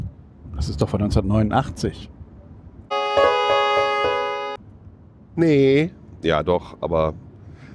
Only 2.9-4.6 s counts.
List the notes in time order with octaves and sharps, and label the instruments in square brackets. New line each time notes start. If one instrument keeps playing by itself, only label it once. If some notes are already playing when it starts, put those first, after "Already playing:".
Already playing: [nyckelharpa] G#4 [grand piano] C#5 F#5
[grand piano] C#5
B4
C#5
C#5
B4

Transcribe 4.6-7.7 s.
Nee. Ja, doch, aber